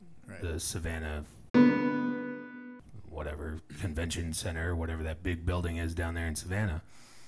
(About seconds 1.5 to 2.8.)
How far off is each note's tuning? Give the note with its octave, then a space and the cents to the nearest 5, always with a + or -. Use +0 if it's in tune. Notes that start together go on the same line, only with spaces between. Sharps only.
D3 +0 B3 +0